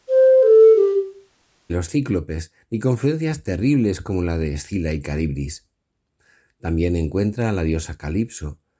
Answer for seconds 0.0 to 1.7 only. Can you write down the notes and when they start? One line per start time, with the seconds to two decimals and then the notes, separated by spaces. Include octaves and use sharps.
0.09 C5
0.43 A4
0.76 G4